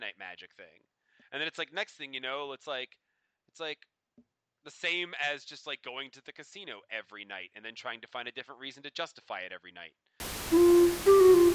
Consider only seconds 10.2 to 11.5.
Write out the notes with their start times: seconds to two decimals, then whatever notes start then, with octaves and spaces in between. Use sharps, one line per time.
10.51 E4
10.57 F4
11.06 G4
11.20 F#4
11.34 F4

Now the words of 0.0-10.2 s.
night magic thing." And then it's like next thing you know, it's like it's like the same as just like going to the casino every night and then trying to find a different reason to justify it every night.